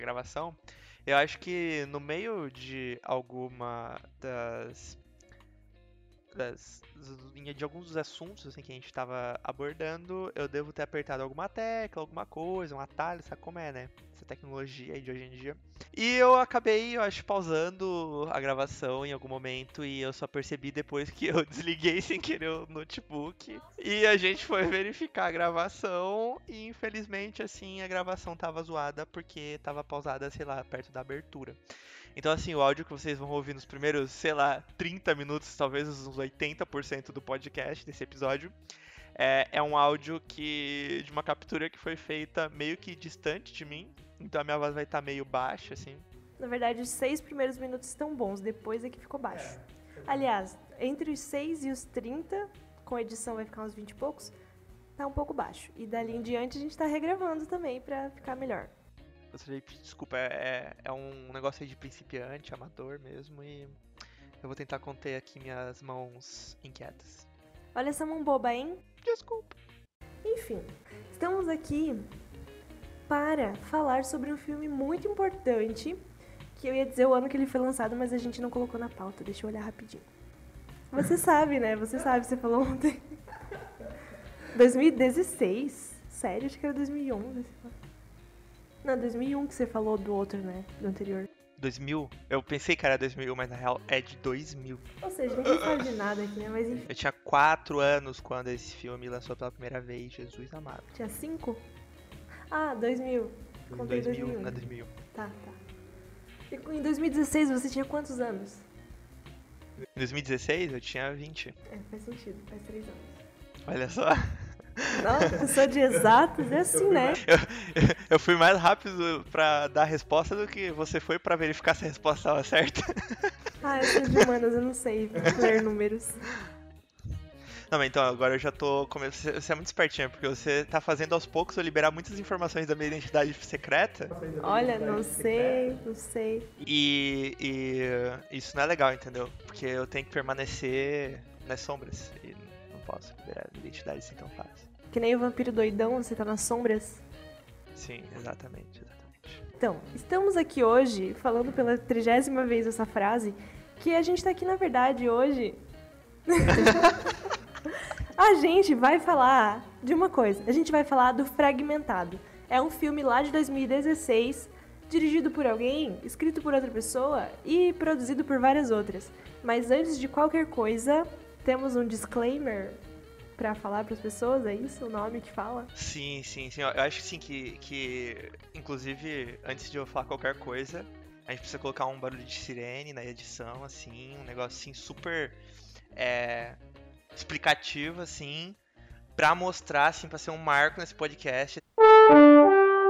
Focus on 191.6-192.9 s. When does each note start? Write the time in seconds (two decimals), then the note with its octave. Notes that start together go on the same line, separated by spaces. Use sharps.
191.80 A4
192.09 D4
192.44 G4